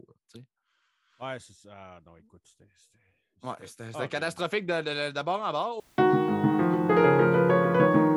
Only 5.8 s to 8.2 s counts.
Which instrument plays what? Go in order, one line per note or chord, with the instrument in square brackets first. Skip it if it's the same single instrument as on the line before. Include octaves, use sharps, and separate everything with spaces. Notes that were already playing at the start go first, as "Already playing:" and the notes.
[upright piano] D#3 F#4
D#3
G#2
D#3
F3
F3
F3 G#4
A#4
C#3 G#4
F3 A#4
F3 B4
F3 C#5
F3
B4
D#3 C#5
D#3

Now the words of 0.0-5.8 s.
là, tu sais. Ouais, c'est ça. Ah, non, écoute, c'était. C'était- Ouais, c'était- c'était ah, catastrophique de, de, de- de bord en bord.